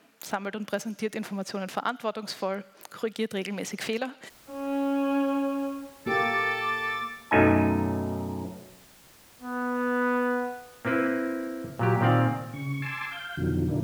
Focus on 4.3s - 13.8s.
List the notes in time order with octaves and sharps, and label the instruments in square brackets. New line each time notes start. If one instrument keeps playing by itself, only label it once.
[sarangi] C#4
[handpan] A#3 G4 [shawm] A4 [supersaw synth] D6 A6
[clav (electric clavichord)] B1 F#2 A3 D#4 G#5
[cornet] B3
[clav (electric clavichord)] A#3 C4 E4 B4
A#2 F#3 G4
A#2 D#3 C4 D5 F5
[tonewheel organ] C#3 C#6
G#5 A5 C6 D6 E6
F5 G6
F2 B2 D3 D#3 F3 F#3
A#2 D3 F#3 A#3 D4 E4